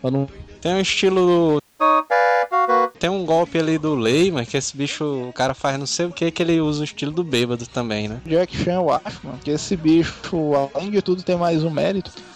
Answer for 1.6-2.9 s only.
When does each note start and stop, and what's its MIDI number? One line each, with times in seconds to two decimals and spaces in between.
1.81 1.99 63
1.81 1.99 73
1.81 1.99 87
2.11 2.42 71
2.11 2.42 74
2.11 2.42 77
2.11 2.42 80
2.52 2.65 66
2.52 2.65 77
2.68 2.84 58
2.68 2.84 66
2.68 2.84 71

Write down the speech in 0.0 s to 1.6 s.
Pra não... Tem um estilo.